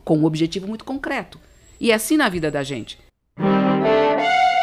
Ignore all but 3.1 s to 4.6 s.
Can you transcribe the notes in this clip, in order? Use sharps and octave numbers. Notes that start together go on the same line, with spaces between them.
D#3 G3 C4
A3 D4
F5 F#5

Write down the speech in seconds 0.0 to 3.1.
Com um objetivo muito concreto. E é assim na vida da gente.